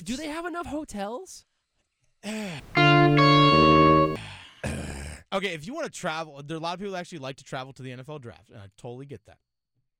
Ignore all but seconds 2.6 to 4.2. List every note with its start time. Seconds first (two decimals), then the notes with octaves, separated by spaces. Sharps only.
2.77 D3 F4
3.18 C#5
3.52 D#2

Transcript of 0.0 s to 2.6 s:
Do they have enough hotels?